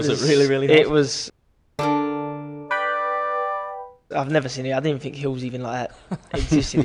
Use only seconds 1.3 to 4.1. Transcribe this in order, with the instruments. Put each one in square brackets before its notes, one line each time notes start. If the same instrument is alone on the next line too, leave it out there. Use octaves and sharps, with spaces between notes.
[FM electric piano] D3 [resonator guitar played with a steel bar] D4 A4 A#4
[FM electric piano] B4 G5 B5 [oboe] D5